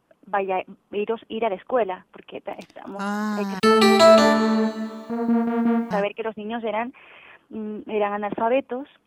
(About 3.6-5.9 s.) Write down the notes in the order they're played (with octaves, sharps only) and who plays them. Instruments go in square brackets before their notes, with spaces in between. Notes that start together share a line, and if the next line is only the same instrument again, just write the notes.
[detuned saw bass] A3 [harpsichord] A4
[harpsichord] G4
E4
D4
[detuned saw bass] A#3
A#3
A#3
A#3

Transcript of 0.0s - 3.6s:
vaya iros ir a la escuela, porque estamos hay que ah.